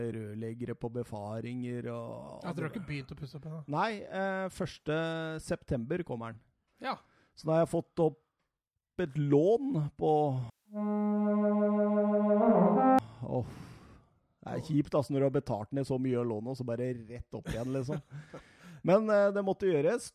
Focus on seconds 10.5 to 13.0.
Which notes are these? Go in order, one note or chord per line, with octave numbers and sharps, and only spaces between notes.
G#3
A#3
G#3
F3
G#3
C4